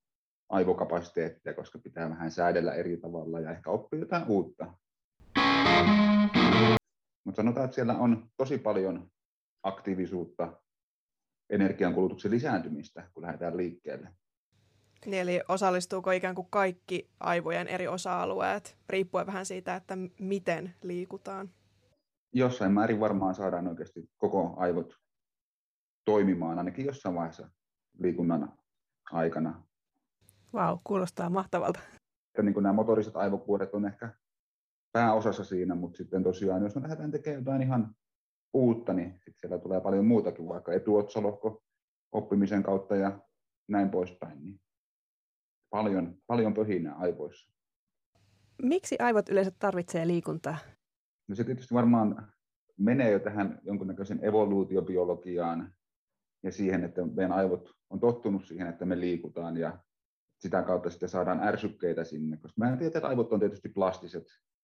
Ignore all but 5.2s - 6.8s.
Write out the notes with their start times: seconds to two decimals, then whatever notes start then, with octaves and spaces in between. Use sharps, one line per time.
5.37 C#4 B4
5.65 F2 G#3 F4 D#5 F5 A5
5.87 G#3
6.35 F#3 A#3 B3 D#4 F4
6.52 A#2 A3 F4